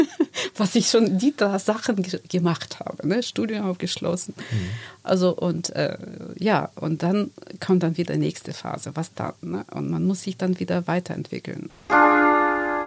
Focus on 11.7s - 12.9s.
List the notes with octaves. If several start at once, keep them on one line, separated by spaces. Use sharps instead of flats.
D4 F4 G#4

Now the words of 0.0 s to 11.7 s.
was ich schon die drei Sachen ge gemacht habe. Ne? Studium abgeschlossen. Also und äh, ja, und dann kommt dann wieder nächste Phase, was dann. Ne? Und man muss sich dann wieder weiterentwickeln.